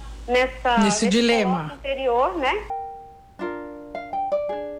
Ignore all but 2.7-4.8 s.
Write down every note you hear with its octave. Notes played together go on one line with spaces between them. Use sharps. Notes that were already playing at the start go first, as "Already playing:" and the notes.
Already playing: A#4 G5
D4 F4 A#4
F5
G5
D5
D4 G#4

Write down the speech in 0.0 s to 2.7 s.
nessa nesse dilema. interior, né?